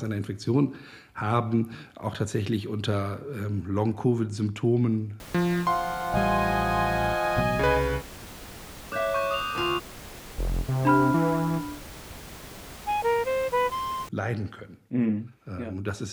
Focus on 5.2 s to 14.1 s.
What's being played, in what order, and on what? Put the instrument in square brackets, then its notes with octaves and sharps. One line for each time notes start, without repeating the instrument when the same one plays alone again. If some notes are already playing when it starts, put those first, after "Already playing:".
[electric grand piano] F3
[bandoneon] F3 F4 F#5 [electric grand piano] C6
[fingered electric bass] A1 G3 [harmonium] D#5 G#5
[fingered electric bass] A1 B2 F#3
[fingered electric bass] C2 [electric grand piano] C#3 B4
[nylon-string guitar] C#5 E5 [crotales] D6 F#6 G6
[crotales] C#6 G6
D#6 F7
[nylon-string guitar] D2 F4
[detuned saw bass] F1
C3
[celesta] D4 B5 F6
[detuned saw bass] E3
[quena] G#5
A#4
C5
B4
C6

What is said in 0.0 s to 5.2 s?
einer Infektion haben, auch tatsächlich unter ähm, Long-Covid-Symptomen